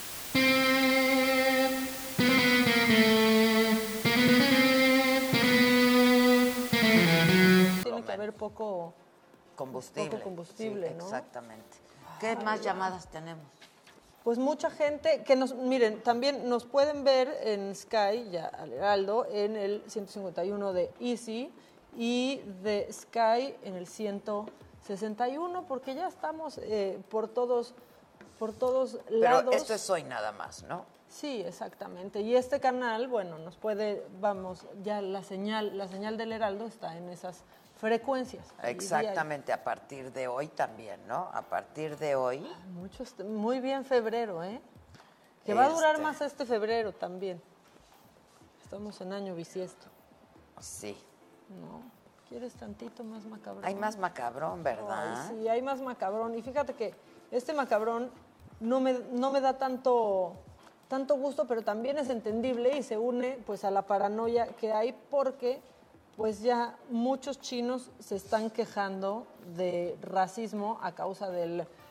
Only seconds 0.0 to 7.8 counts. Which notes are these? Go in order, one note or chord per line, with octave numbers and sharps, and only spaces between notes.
C4
B3
C4
B3
A#3
A3
A#3
B3
B3
C#4
C4
A#3
B3
A#3
A3
F3
E3
F#3